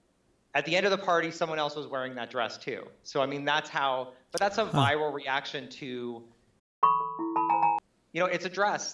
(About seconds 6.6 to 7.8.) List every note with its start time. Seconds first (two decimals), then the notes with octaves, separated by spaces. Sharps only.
6.83 A4 B5 C#6
7.00 A4
7.19 E4
7.36 A4 A5 B5
7.49 G#5 A#5
7.54 C5
7.63 G#5 A#5